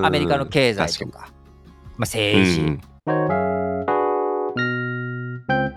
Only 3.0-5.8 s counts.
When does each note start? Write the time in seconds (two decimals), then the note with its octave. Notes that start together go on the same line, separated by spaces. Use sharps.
3.07 D#3 D#4 F#4 C5 C#5
3.28 F#2 C#4 G#4 E5 F5
3.88 D4 F#4 G#4 B4
4.56 B2 F6 A#6
5.49 C#2 C4 G5 G6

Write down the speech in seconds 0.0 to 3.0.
アメリカの経済とか、まあ、政治、うん。